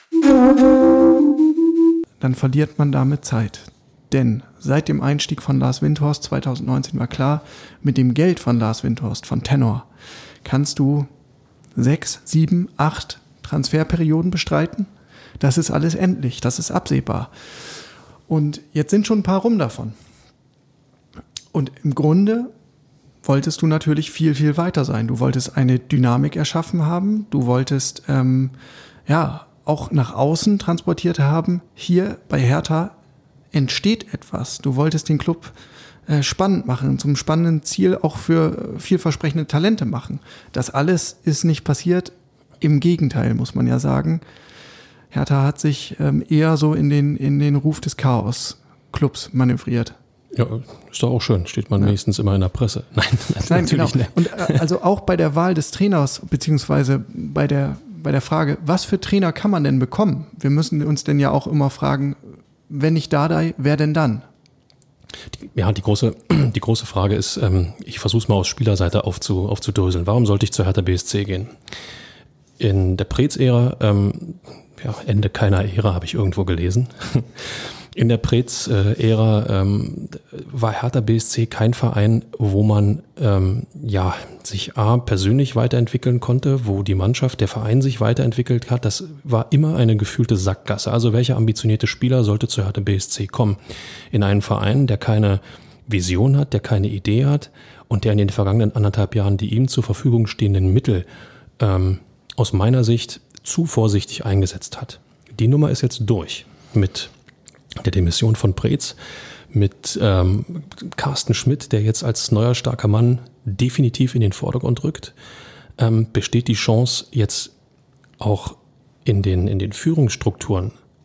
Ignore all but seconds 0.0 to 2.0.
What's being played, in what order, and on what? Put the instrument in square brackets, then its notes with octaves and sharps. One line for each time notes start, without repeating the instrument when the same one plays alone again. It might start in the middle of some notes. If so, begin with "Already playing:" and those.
[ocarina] E4
[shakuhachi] C#4 [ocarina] D#4
[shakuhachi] C4
B3
[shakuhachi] C4 [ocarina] D4
[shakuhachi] B3
[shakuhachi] C4 [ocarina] D#4
[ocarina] E4
E4
D4
D#4
E4
E4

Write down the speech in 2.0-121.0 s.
dann verliert man damit Zeit. Denn seit dem Einstieg von Lars Windhorst 2019 war klar, mit dem Geld von Lars Windhorst, von Tenor, kannst du sechs, sieben, acht Transferperioden bestreiten. Das ist alles endlich, das ist absehbar. Und jetzt sind schon ein paar rum davon. Und im Grunde wolltest du natürlich viel, viel weiter sein. Du wolltest eine Dynamik erschaffen haben. Du wolltest, ähm, ja, auch nach außen transportiert haben. Hier bei Hertha entsteht etwas. Du wolltest den Club äh, spannend machen, zum spannenden Ziel auch für vielversprechende Talente machen. Das alles ist nicht passiert. Im Gegenteil, muss man ja sagen. Hertha hat sich ähm, eher so in den, in den Ruf des Chaos-Clubs manövriert. Ja, ist doch auch schön. Steht man ja. wenigstens immer in der Presse. Nein, Nein natürlich genau. nicht. Und äh, also auch bei der Wahl des Trainers, beziehungsweise bei der, bei der Frage, was für Trainer kann man denn bekommen? Wir müssen uns denn ja auch immer fragen, wenn nicht Dardai, wer denn dann? Ja, die große, die große Frage ist, ähm, ich versuche es mal aus Spielerseite aufzu, aufzudröseln. Warum sollte ich zur Hertha BSC gehen? In der Prez-Ära, ähm, ja, Ende keiner Ära habe ich irgendwo gelesen, In der Preetz-Ära ähm, war Hertha BSC kein Verein, wo man ähm, ja sich A persönlich weiterentwickeln konnte, wo die Mannschaft, der Verein sich weiterentwickelt hat. Das war immer eine gefühlte Sackgasse. Also welcher ambitionierte Spieler sollte zu Hertha BSC kommen? In einen Verein, der keine Vision hat, der keine Idee hat und der in den vergangenen anderthalb Jahren die ihm zur Verfügung stehenden Mittel ähm, aus meiner Sicht zu vorsichtig eingesetzt hat. Die Nummer ist jetzt durch mit der Demission von Preetz mit ähm, Carsten Schmidt, der jetzt als neuer starker Mann definitiv in den Vordergrund rückt, ähm, besteht die Chance, jetzt auch in den, in den Führungsstrukturen